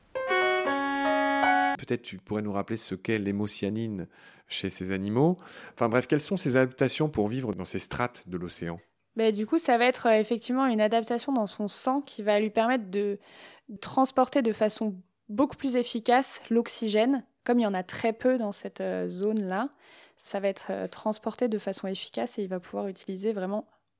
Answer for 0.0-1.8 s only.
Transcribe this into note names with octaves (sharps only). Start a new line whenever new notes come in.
C5
F#4
D#5
C#4 C#5
D#5
F#5